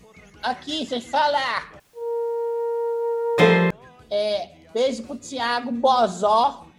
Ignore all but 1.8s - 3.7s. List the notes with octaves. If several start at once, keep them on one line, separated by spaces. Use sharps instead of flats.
A#4
F3 G3 A3 A4 C5 D#5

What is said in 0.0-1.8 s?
Aqui, vocês falam.